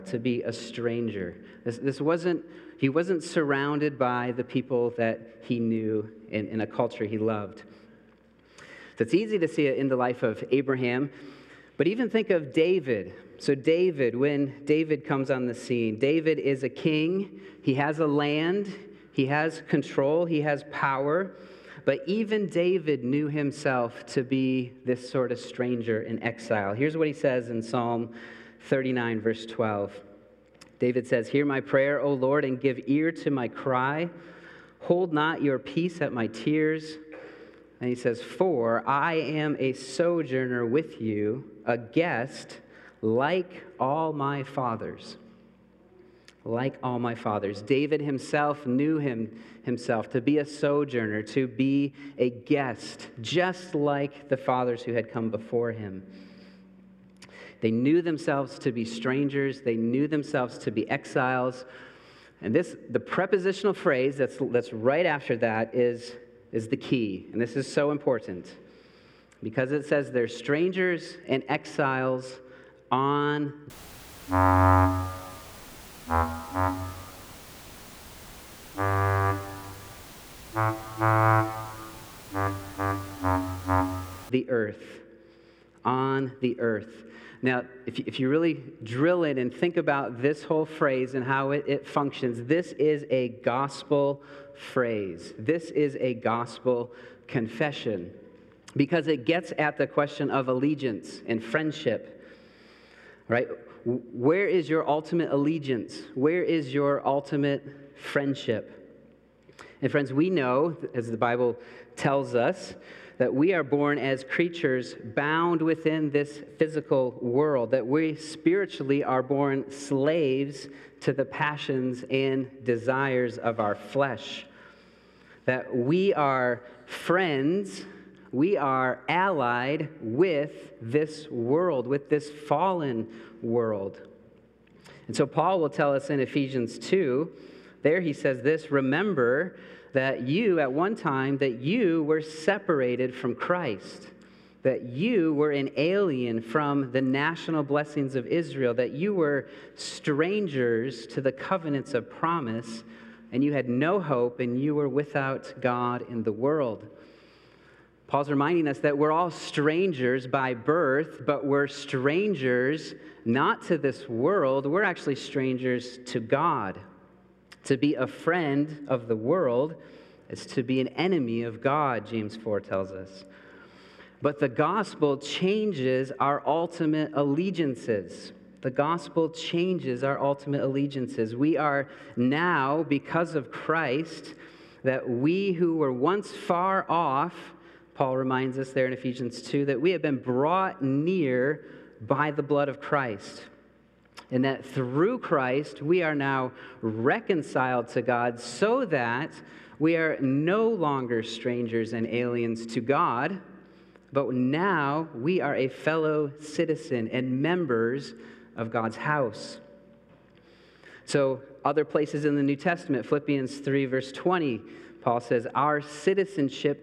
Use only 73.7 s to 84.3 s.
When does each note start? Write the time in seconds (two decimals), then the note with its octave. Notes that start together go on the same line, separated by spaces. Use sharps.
74.30 F#2
76.08 E2
76.54 F#2
78.77 G2
80.55 A2
80.99 A2
82.33 G2
82.77 G2
83.22 F#2
83.66 F#2